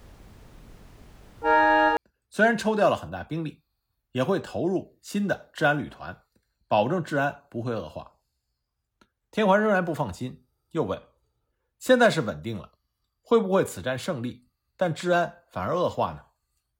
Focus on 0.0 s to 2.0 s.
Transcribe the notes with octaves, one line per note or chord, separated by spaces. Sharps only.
D#4 A#4 G#5 A#5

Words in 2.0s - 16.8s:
虽然抽调了很大兵力，也会投入新的治安旅团，保证治安不会恶化。”天皇仍然不放心，又问：“现在是稳定了，会不会此战胜利，但治安反而恶化呢？”